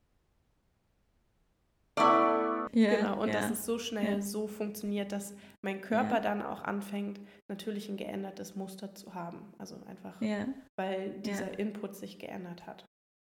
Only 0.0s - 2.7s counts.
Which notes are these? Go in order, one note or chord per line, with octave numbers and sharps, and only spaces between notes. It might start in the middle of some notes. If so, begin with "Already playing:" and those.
A3 B3 E4 D5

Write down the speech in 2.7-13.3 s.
Ja, genau, und dass es so schnell so funktioniert, dass mein Körper dann auch anfängt, natürlich ein geändertes Muster zu haben. Also einfach, weil dieser Input sich geändert hat.